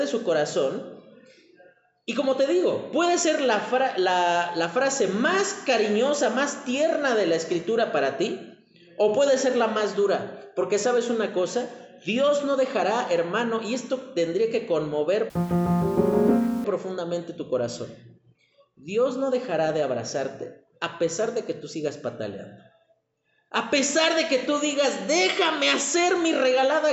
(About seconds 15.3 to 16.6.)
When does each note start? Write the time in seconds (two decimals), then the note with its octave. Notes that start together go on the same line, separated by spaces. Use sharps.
15.35 F3
15.51 F3
15.66 F3
15.81 F3 G3
15.97 F#3 G#3
16.13 G#3 A#3
16.28 A#3 C4